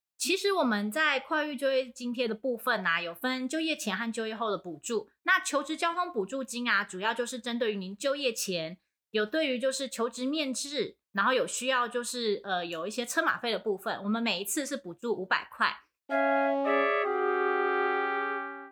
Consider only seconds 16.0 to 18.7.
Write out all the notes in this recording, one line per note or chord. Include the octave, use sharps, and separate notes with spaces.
C#4 E5 F5 G#5
G#4 C#5 D5 E5
C#4 F#4 G4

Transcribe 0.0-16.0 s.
其实我们在跨域就业津贴的部分呢，啊，有分就业前和就业后的补助。那求职交通补助金啊，主要就是针对于您就业前有对于就是求职面试，然后有需要就是呃有一些车马费的部分，我们每一次是补助五百块。